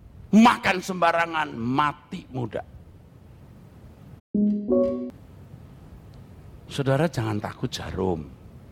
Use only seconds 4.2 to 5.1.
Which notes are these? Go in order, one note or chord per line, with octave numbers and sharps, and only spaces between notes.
G#3
B3 F#4 C#5